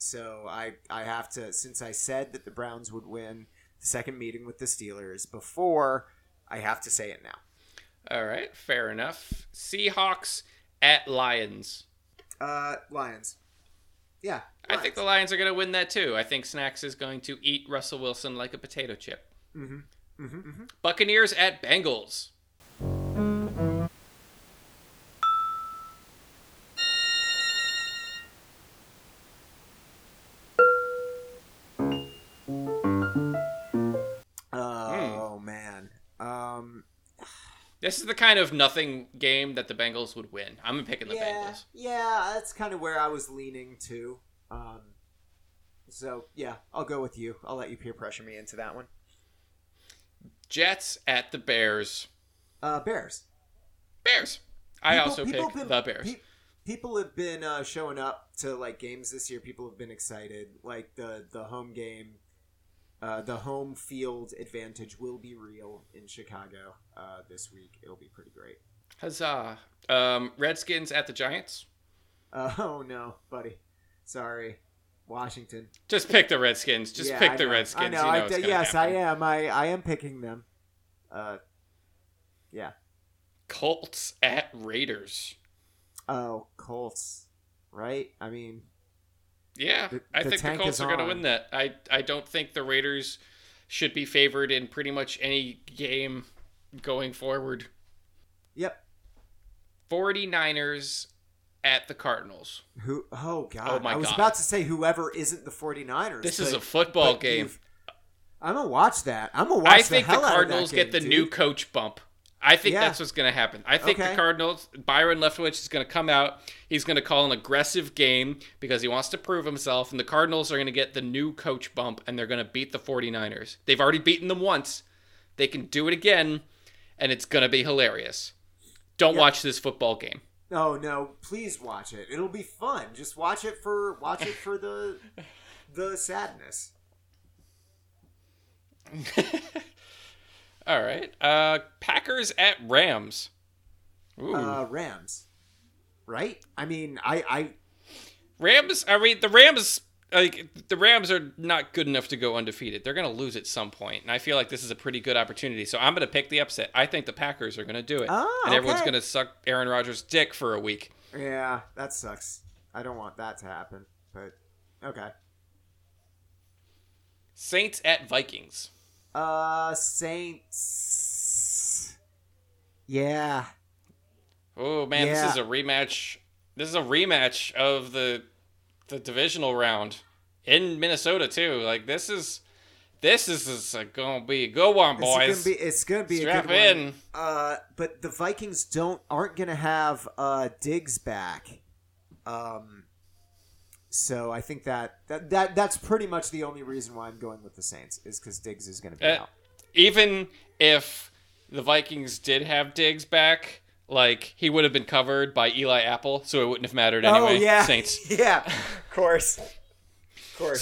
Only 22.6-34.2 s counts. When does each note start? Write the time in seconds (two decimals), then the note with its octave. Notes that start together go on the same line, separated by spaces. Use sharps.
22.80 F#1
23.15 G#3
23.52 G1 E3
25.23 E6
26.78 F6 A#6
30.59 B4
31.79 C#2
31.92 F7
32.48 C#3
32.66 A4
32.84 G2
33.02 F6
33.15 D3
33.34 E5
33.74 A#2
33.94 C5